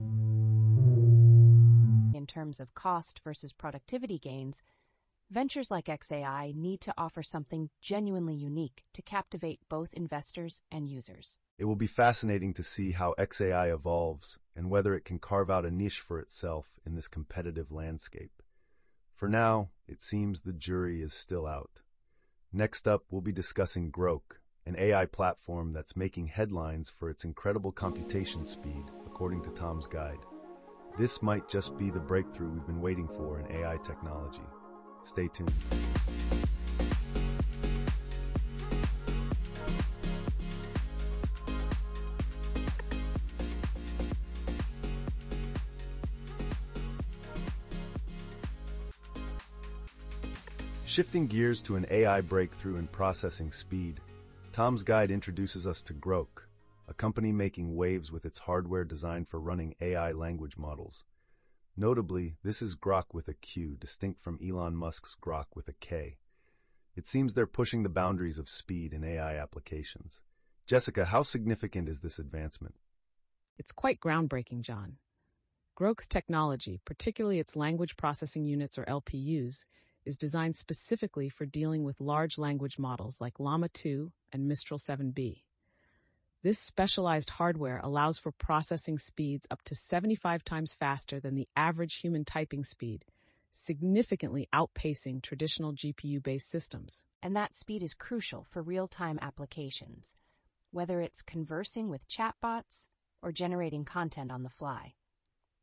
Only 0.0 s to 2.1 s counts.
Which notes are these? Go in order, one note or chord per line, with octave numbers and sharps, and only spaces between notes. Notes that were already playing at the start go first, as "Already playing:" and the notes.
Already playing: A2
C3
B2
A#2
A2